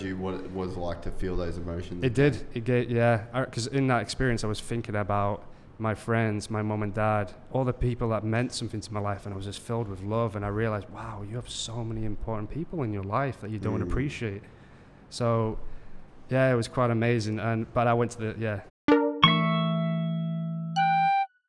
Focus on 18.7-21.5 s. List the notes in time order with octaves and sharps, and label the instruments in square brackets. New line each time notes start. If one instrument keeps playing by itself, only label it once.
[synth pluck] D4 A#4
[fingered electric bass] E3 A3 [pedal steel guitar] E5 C#6
[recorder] G5 [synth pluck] F#6